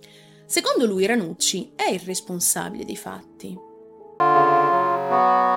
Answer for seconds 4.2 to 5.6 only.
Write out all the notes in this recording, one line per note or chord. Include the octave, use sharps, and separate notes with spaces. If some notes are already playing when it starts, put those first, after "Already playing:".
Already playing: D3 F4
C#3
F#3
B3 F#4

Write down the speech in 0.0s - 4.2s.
Secondo lui Ranucci è il responsabile dei fatti.